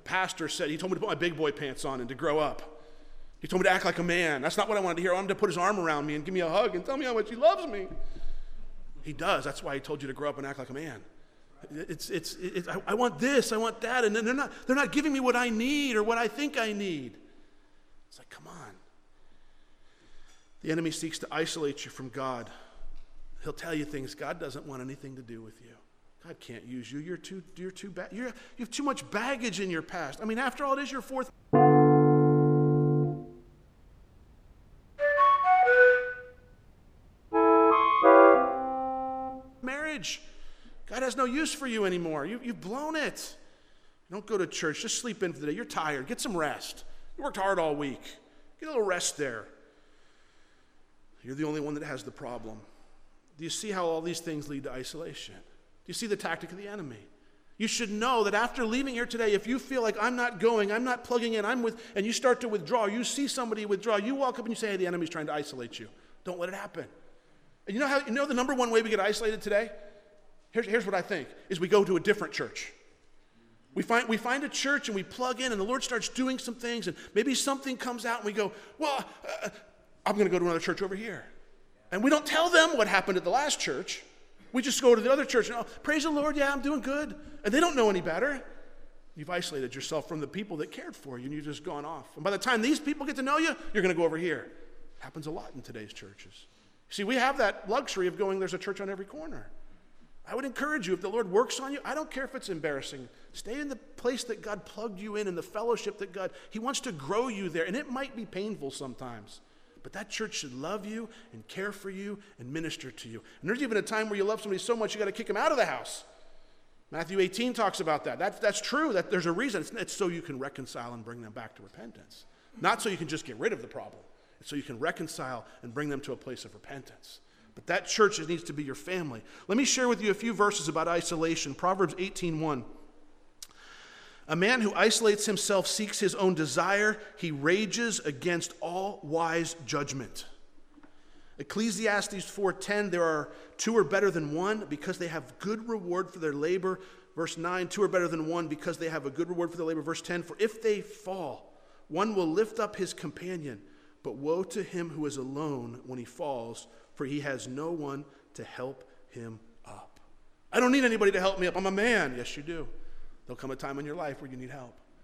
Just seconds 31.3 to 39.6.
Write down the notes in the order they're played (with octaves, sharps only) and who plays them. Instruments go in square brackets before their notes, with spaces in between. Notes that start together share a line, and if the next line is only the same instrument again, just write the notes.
[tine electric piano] D3 B3 F4
[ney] D5
C#6
F#5
B4
[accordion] E4 A4 G#5
C6 C#6 D#6
E4 G4 B4 C#5 F5
C4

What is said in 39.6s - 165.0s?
marriage. God has no use for you anymore. You, you've blown it. Don't go to church. Just sleep in for the day. You're tired. Get some rest. You worked hard all week. Get a little rest there. You're the only one that has the problem. Do you see how all these things lead to isolation? Do you see the tactic of the enemy? You should know that after leaving here today, if you feel like I'm not going, I'm not plugging in, I'm with, and you start to withdraw, you see somebody withdraw, you walk up and you say, hey, the enemy's trying to isolate you. Don't let it happen. And you know how you know the number one way we get isolated today? Here's, here's what I think is we go to a different church. We find, we find a church and we plug in, and the Lord starts doing some things, and maybe something comes out, and we go, Well, uh, I'm going to go to another church over here. And we don't tell them what happened at the last church. We just go to the other church and, oh, praise the Lord, yeah, I'm doing good. And they don't know any better. You've isolated yourself from the people that cared for you, and you've just gone off. And by the time these people get to know you, you're going to go over here. Happens a lot in today's churches. See, we have that luxury of going, there's a church on every corner. I would encourage you, if the Lord works on you, I don't care if it's embarrassing. Stay in the place that God plugged you in, in the fellowship that God, He wants to grow you there. And it might be painful sometimes. But that church should love you and care for you and minister to you. And there's even a time where you love somebody so much you got to kick them out of the house. Matthew 18 talks about that. That's, that's true, that there's a reason. It's, it's so you can reconcile and bring them back to repentance. Not so you can just get rid of the problem. It's so you can reconcile and bring them to a place of repentance. But that church needs to be your family. Let me share with you a few verses about isolation. Proverbs 18:1. A man who isolates himself seeks his own desire. He rages against all wise judgment. Ecclesiastes 4:10 there are two are better than one because they have good reward for their labor. Verse 9 two are better than one because they have a good reward for their labor. Verse 10 for if they fall one will lift up his companion but woe to him who is alone when he falls for he has no one to help him up. I don't need anybody to help me up. I'm a man. Yes you do. There'll come a time in your life where you need help.